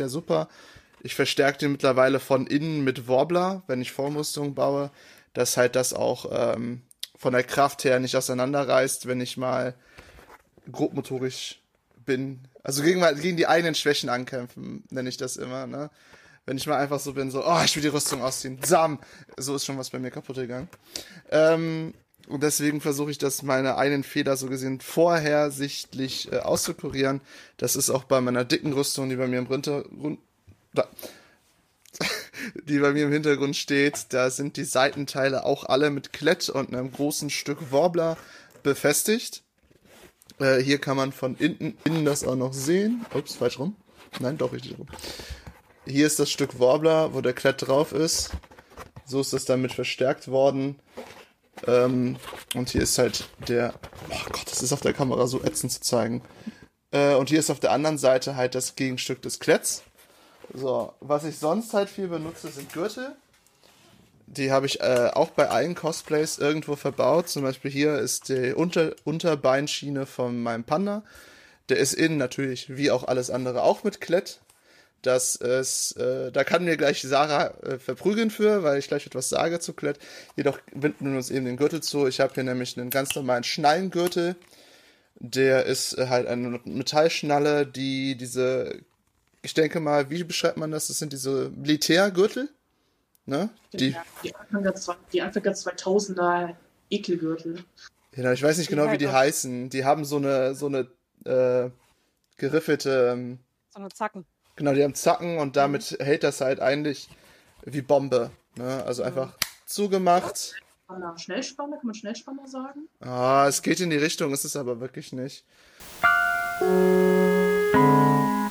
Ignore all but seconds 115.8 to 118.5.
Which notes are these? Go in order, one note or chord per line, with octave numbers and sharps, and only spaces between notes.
F5 D6 F6 F#6
F#3 F#4 G#4
D3 G#3 C4 B5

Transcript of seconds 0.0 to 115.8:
er super. Ich verstärke den mittlerweile von innen mit Warbler, wenn ich Vormusterung baue, dass halt das auch ähm, von der Kraft her nicht auseinanderreißt, wenn ich mal grobmotorisch bin. Also gegen, gegen die eigenen Schwächen ankämpfen, nenne ich das immer. Ne? Wenn ich mal einfach so bin, so, oh, ich will die Rüstung ausziehen. Sam! So ist schon was bei mir kaputt gegangen. Ähm, und deswegen versuche ich das meine einen Fehler so gesehen vorher sichtlich äh, auszukurieren. Das ist auch bei meiner dicken Rüstung, die bei mir im Hintergrund, da, die bei mir im Hintergrund steht. Da sind die Seitenteile auch alle mit Klett und einem großen Stück Warbler befestigt. Äh, hier kann man von innen, innen das auch noch sehen. Ups, falsch rum. Nein, doch richtig rum. Hier ist das Stück Warbler, wo der Klett drauf ist. So ist das damit verstärkt worden. Ähm, und hier ist halt der. Oh Gott, das ist auf der Kamera so ätzend zu zeigen. Äh, und hier ist auf der anderen Seite halt das Gegenstück des Kletts. So, was ich sonst halt viel benutze, sind Gürtel. Die habe ich äh, auch bei allen Cosplays irgendwo verbaut. Zum Beispiel hier ist die Unter Unterbeinschiene von meinem Panda. Der ist innen natürlich, wie auch alles andere, auch mit Klett dass es, äh, da kann mir gleich Sarah äh, verprügeln für, weil ich gleich etwas sage zu Klett. Jedoch binden wir uns eben den Gürtel zu. Ich habe hier nämlich einen ganz normalen Schnallengürtel, Der ist äh, halt eine Metallschnalle, die diese, ich denke mal, wie beschreibt man das? Das sind diese Militärgürtel, ne? Die, ja, die, Anfang der, zwei- die Anfang der 2000er Ekelgürtel. genau, ich weiß nicht genau, wie halt die heißen. Die haben so eine, so eine äh, geriffelte, ähm, So eine Zacken. Genau, die haben Zacken und damit hält das halt eigentlich wie Bombe. Ne? Also einfach zugemacht. Spanner. Schnellspanner, kann man Schnellspanner sagen? Ah, es geht in die Richtung, ist es aber wirklich nicht.